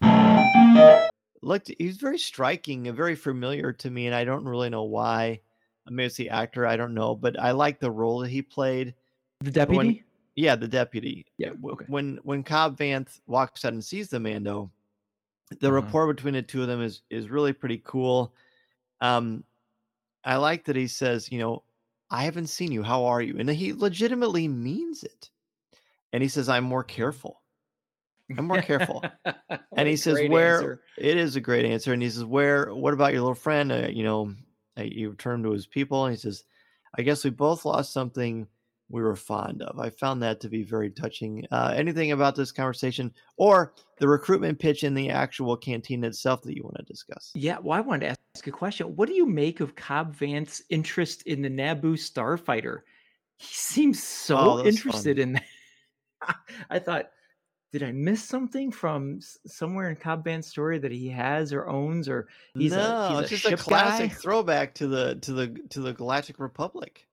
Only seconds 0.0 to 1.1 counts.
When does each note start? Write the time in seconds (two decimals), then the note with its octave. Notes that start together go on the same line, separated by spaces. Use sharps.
0.02 B1 A3
0.37 G5
0.55 A#3
0.75 A#4 D#5
0.90 E5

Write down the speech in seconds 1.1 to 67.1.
Looked, he's very striking and very familiar to me, and I don't really know why. Maybe it's the actor, I don't know, but I like the role that he played. The deputy. When, yeah, the deputy. Yeah. Okay. When when Cobb Vanth walks out and sees the Mando, the uh-huh. rapport between the two of them is is really pretty cool. Um, I like that he says, you know, I haven't seen you. How are you? And he legitimately means it. And he says, I'm more careful. I'm more careful. and he says, where answer. it is a great answer. And he says, where, what about your little friend? Uh, you know, uh, you turn to his people. And he says, I guess we both lost something we were fond of. I found that to be very touching. Uh, anything about this conversation or the recruitment pitch in the actual canteen itself that you want to discuss? Yeah, well, I wanted to ask a question. What do you make of Cobb Vanth's interest in the Naboo starfighter? He seems so oh, interested fun. in that. I thought did I miss something from somewhere in Cobb Vanth's story that he has or owns or he's no, a, he's it's a just a classic guy? throwback to the to the to the Galactic Republic.